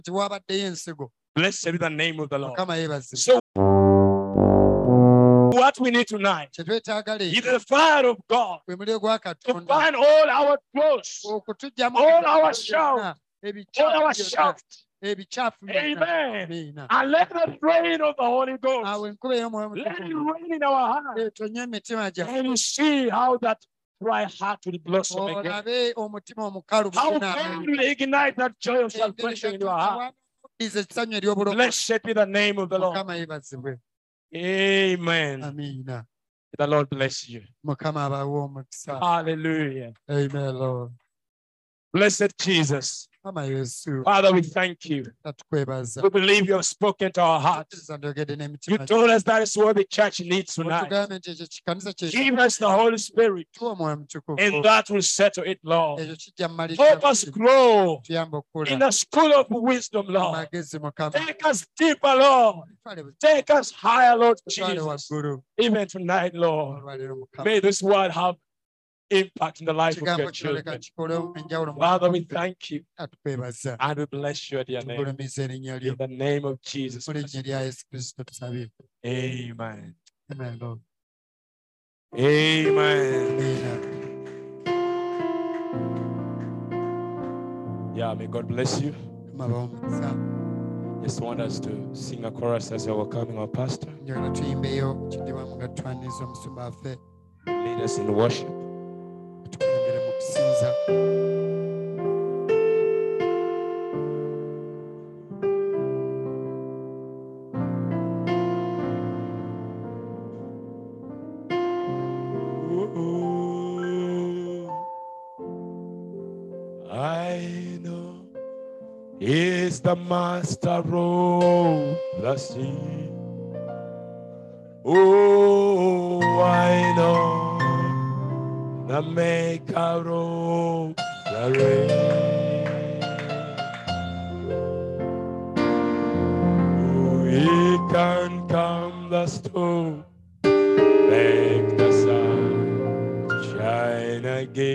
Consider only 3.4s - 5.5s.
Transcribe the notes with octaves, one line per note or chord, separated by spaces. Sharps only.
G2
G1
B2